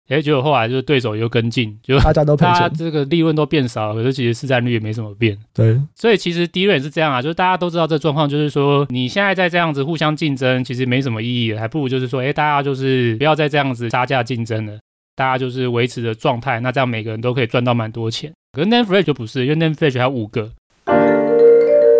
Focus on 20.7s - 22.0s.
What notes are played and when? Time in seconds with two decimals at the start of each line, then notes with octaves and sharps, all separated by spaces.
20.87 D#3 A#3 D4 F4 G4
21.08 A4
21.28 A#4
21.39 A#4
21.47 C5
21.61 C5
21.67 D5
21.82 A#4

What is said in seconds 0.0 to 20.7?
哎，结果后来就是对手又跟进，就大家都赔钱，这个利润都变少，可是其实市占率也没怎么变。对，所以其实 DRAM 也是这样啊，就是大家都知道这状况，就是说你现在在这样子互相竞争，其实没什么意义，还不如就是说，哎，大家就是不要再这样子杀价竞争了，大家就是维持的状态，那这样每个人都可以赚到蛮多钱。可是 NAND Flash 就不是，因为 NAND Flash 还有五个，